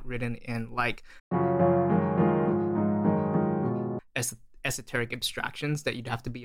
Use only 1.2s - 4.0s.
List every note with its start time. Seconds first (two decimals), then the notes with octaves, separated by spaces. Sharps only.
1.31 F#2 C#3 F3 F#4
1.59 F#2 C#3 F3 F4
1.89 F#2 D#3 G#3
2.17 F#2 D#3 G#3 F4
2.46 G#2 F3 G#3
2.75 G#2 F3 G#3 D#4
3.04 F#2 D#3 G#3 D#4
3.33 F#2 D#3 G#3 F4
3.63 B2 G#3 F4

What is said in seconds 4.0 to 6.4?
es- esoteric abstractions that you'd have to be